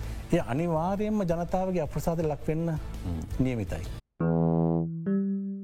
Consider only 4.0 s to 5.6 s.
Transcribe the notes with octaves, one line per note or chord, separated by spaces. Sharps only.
E2 E3
G3